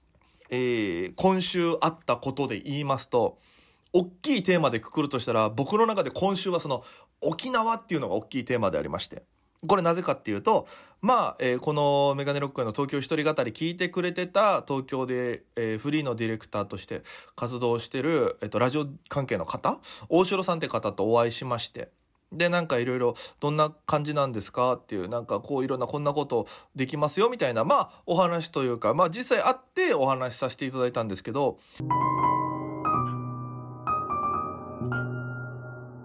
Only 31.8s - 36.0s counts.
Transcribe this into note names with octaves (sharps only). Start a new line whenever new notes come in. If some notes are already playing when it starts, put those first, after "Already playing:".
Already playing: C3 D#3
B5
C6
C6
B5
D#6
B2 D6
D#6
D6
D6
D#6
B2
F6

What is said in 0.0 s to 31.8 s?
えー今週あったことで言いますと、大きいテーマでくくるとしたら、僕の中で今週はその、沖縄っていうのが大きいテーマでありまして。これなぜかっていうと、まあ、えーこのメガネロックの東京一人語り聞いてくれてた東京で、えーフリーのディレクターとして活動してる、えっと、ラジオ関係の方、大城さんって方とお会いしまして、で、なんかいろいろ、どんな感じなんですかっていう、なんかこういろんなこんなことできますよみたいな、まあお話というか、まあ実際会ってお話しさせていただいたんですけど、